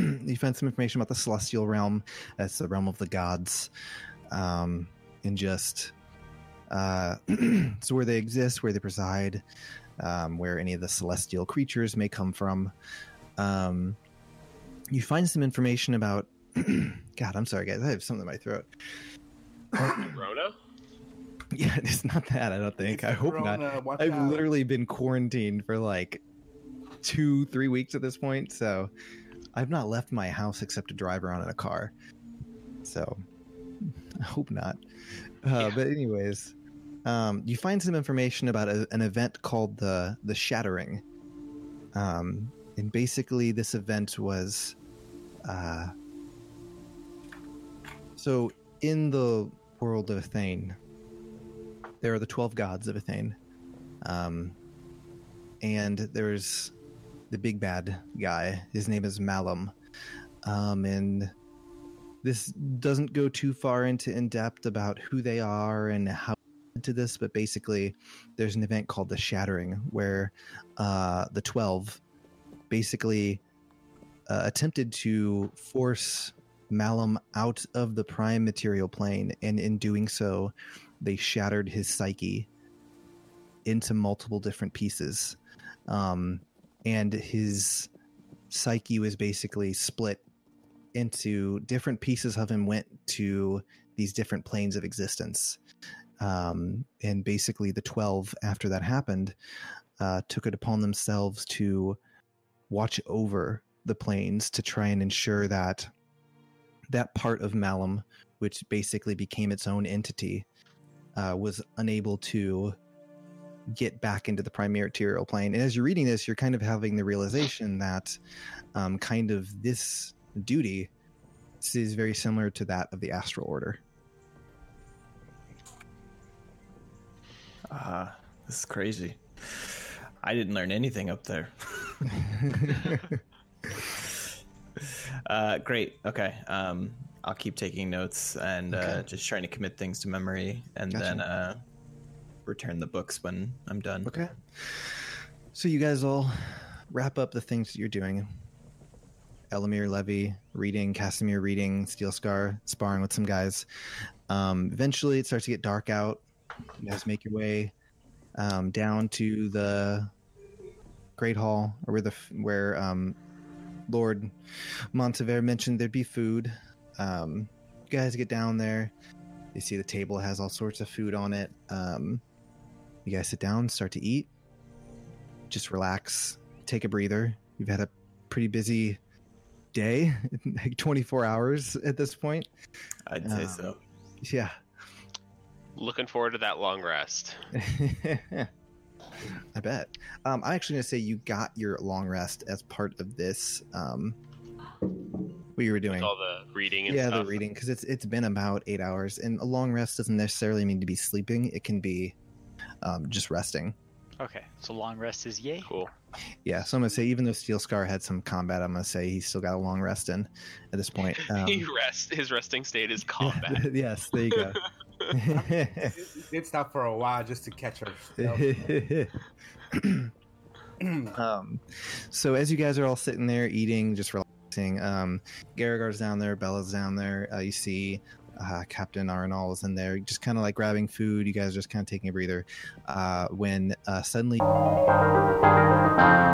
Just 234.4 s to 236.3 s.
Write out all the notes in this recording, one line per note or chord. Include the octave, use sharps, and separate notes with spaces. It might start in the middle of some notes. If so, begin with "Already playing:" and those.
Already playing: G2 D#3 C#5
F5
D#5
C#5
G2 D#3 C5
A#4
G4
A#4
G2 D#3 G#4
A#4
C5
D#4
F2 C#3 F3 C4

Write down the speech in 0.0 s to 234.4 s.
you find some information about the celestial realm. That's the realm of the gods um, and just uh, so where they exist, where they preside, um, where any of the celestial creatures may come from. Um, you find some information about. God, I'm sorry, guys. I have something in my throat. Rona? Yeah, it's not that. I don't think. I hope Corona, not. watch I've out. literally been quarantined for like two, three weeks at this point. So I've not left my house except to drive around in a car. So I hope not. Uh, But anyways, um, you find some information about a, an event called the the Shattering. Um, and basically, this event was. Uh, so in the world of Thane, there are the 12 gods of Athane. Um, and there's the big bad guy. His name is Malum, um, and this doesn't go too far into in depth about who they are and how to this, but basically, there's an event called the Shattering where uh, the Twelve basically uh, attempted to force Malum out of the prime material plane, and in doing so, they shattered his psyche into multiple different pieces. Um, and his psyche was basically split into different pieces of him went to these different planes of existence. Um, and basically, the 12, after that happened, uh, took it upon themselves to watch over the planes to try and ensure that that part of Malum, which basically became its own entity, uh, was unable to get back into the primary material plane. And as you're reading this, you're kind of having the realization that um, kind of this duty is very similar to that of the astral order. Ah, this is crazy. I didn't learn anything up there. uh, great. Okay. Um, I'll keep taking notes and uh, just trying to commit things to memory, and Gotcha. then uh, return the books when I'm done. Okay. So you guys all wrap up the things that you're doing. Elamir Levy reading, Casimir reading, Steel Scar sparring with some guys. Um, eventually, it starts to get dark out. You guys make your way um, down to the Great Hall, or where the where um, Lord Montever mentioned there'd be food. Um, you guys get down there. You see the table has all sorts of food on it. Um, you guys sit down, start to eat, just relax, take a breather. You've had a pretty busy day, like 24 hours at this point. I'd say Um, so. Yeah. Looking forward to that long rest. I bet. Um, I'm actually going to say you got your long rest as part of this. Um, what you were doing. All the reading and yeah, stuff. the reading because it's it's been about eight hours, and a long rest doesn't necessarily mean to be sleeping. It can be um, just resting. Okay, so long rest is yay. Cool. Yeah, so I'm gonna say even though Steel Scar had some combat, I'm gonna say he's still got a long rest in at this point. Um, he rest. His resting state is combat. yes, there you go. It did stop for a while just to catch her. um, so as you guys are all sitting there eating, just relaxing, um, Garagar's down there, Bella's down there. Uh, you see uh, Captain Arnall is in there, just kind of like grabbing food. You guys are just kind of taking a breather. Uh, when uh, suddenly